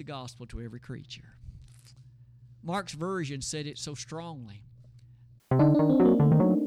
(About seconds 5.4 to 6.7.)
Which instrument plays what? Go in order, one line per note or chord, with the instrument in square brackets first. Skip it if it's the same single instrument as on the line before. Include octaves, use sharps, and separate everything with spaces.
[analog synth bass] C3
[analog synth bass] D3 [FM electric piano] D#4
[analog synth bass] D#3 [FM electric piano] D4
[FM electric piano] C4
[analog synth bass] F#3
[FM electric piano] A#3
[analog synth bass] D3 [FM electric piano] A3
[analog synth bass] D#3
F#3